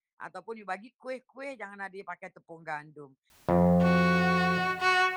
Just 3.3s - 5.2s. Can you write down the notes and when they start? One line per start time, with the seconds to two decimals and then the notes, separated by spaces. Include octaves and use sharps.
3.49 F2
3.82 F#4
4.80 F#4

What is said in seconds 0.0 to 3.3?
Ataupun you bagi kuih-kuih jangan ada dia pakai tepung gandum.